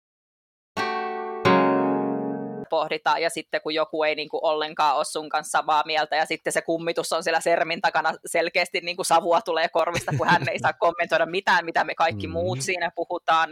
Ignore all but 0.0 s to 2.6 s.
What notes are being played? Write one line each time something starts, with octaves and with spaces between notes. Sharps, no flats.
A3 F#4 G4
C#3 F#3 G#3 A#3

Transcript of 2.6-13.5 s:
pohditaan, ja sitten kun joku ei niin kuin ollenkaan ole sun kanssa samaa mieltä, ja sitten se kummitus on siellä sermin takana selkeästi niin kuin savua tulee korvista, kun hän ei saa kommentoida mitään, mitä me kaikki mm-hmm. muut siinä puhutaan,